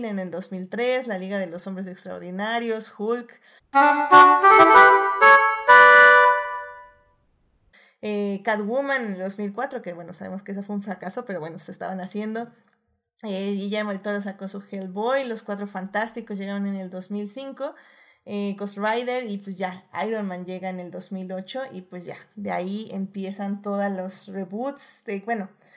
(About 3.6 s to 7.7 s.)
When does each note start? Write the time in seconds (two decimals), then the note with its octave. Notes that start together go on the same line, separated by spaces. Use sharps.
3.75 C#4
3.81 D4
4.11 D4 F#4
4.43 G4
4.50 A4
4.58 E4 G4
4.69 A4
4.74 G4 B4
5.21 A4 C#5
5.68 B4 D5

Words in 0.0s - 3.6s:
en el 2003, La Liga de los Hombres Extraordinarios, Hulk,